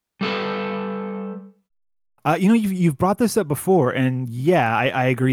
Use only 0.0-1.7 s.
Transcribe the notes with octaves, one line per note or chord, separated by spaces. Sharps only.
G3 A4 B4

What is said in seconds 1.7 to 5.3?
Uh, you know, you've, you've brought this up before, and yeah, I, I agree.